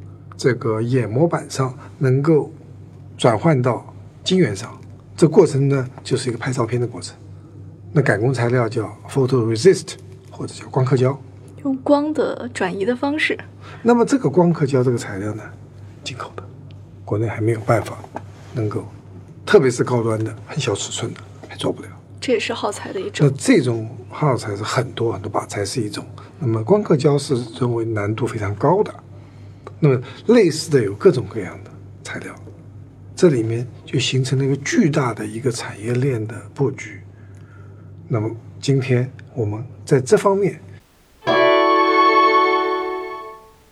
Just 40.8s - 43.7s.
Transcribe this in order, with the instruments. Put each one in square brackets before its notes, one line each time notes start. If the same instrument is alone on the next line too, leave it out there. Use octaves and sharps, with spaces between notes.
[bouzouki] E4 D5 [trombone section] F#4 [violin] A4 C#6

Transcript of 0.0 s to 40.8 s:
这个眼模板上能够转换到晶圆上，这过程呢就是一个拍照片的过程。那感光材料叫 photoresist 或者叫光刻胶。用光的转移的方式。那么这个光刻胶这个材料呢，进口的，国内还没有办法能够，特别是高端的很小尺寸的还做不了。这也是耗材的一种那。这种耗材是很多很多把才是一种，那么光刻胶是认为难度非常高的。那么类似的有各种各样的材料，这里面就形成了一个巨大的一个产业链的布局。那么今天我们在这方面